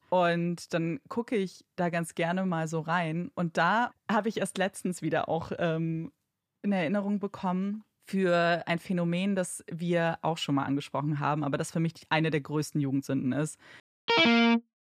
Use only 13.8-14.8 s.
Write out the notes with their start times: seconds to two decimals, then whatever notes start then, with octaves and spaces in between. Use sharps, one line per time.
14.10 A#4
14.17 E4
14.25 A#3